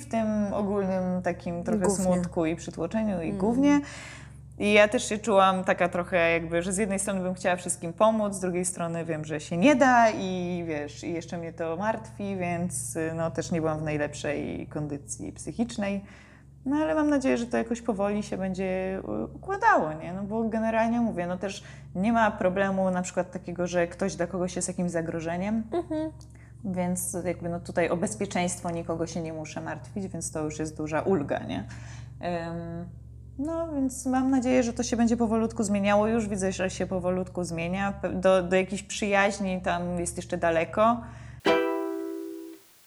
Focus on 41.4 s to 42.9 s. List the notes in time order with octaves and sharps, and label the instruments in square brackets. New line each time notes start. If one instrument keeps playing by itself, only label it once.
[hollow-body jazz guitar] E4 G4 B4 E5 G5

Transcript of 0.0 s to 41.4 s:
w tym ogólnym takim trochę Gównie. smutku i przytłoczeniu i głównie. I ja też się czułam taka trochę jakby, że z jednej strony bym chciała wszystkim pomóc, z drugiej strony wiem, że się nie da i wiesz, i jeszcze mnie to martwi, więc y, no też nie byłam w najlepszej kondycji psychicznej. No ale mam nadzieję, że to jakoś powoli się będzie y, układało, nie? No bo generalnie mówię, no też nie ma problemu na przykład takiego, że ktoś dla kogoś jest jakimś zagrożeniem. Więc jakby no tutaj o bezpieczeństwo nikogo się nie muszę martwić, więc to już jest duża ulga, nie? Ym, no więc mam nadzieję, że to się będzie powolutku zmieniało. Już widzę, że się powolutku zmienia. Do, do jakiejś przyjaźni tam jest jeszcze daleko.